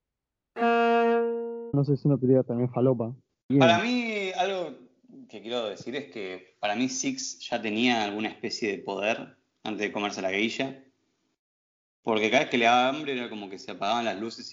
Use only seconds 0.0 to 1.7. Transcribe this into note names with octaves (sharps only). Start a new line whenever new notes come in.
A#3